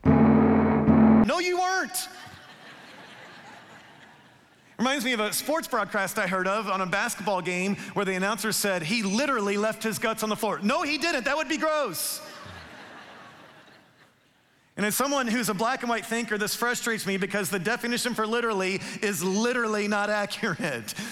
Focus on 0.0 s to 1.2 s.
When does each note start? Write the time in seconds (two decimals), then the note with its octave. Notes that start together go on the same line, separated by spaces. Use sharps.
0.05 F2 D3 A3
0.87 F2 D3 A3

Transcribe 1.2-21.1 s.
No, you weren't. Reminds me of a sports broadcast I heard of on a basketball game where the announcer said he literally left his guts on the floor. No, he didn't. That would be gross. And as someone who's a black and white thinker, this frustrates me because the definition for literally is literally not accurate.